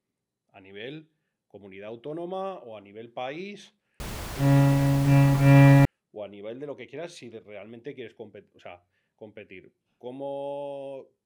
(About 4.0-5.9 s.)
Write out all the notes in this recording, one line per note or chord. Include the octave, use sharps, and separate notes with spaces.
C#3
C#3
C#3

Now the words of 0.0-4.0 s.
a nivel comunidad autónoma o a nivel país